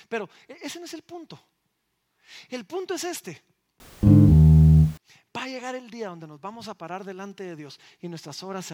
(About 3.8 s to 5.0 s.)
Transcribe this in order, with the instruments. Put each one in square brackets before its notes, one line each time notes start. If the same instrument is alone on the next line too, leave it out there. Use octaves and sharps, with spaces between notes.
[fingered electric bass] G#2 D3
D#2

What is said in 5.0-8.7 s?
Va a llegar el día donde nos vamos a parar delante de Dios y nuestras obras se